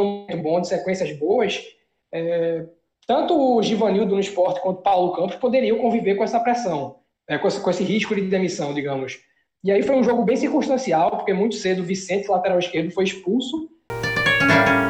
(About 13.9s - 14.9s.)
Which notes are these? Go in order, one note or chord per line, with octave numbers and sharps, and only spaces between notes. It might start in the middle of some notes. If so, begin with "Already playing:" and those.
Already playing: A#2 G4 A#4
D5
D5
C#5
C#4
A2 G3 A#3 D4
C#4